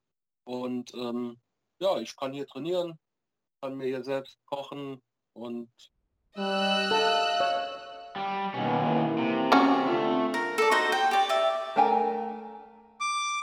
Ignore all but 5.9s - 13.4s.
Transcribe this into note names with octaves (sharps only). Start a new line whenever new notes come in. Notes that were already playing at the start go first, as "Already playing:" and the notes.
G3 D#5 E6 F#6
A4 F5
C#5
G3
D#2 B2 C#4
E3 A#3
C3
C#4 F#4
D3 A3 C4 F4
A#4
A4 D5
D#4 F#4 C5
G5
G4 D5
D5 E5
A3 A#4 G5 G#5 A#5
D6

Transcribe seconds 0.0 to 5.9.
Und ähm, ja, ich kann hier trainieren, kann mir hier selbst kochen und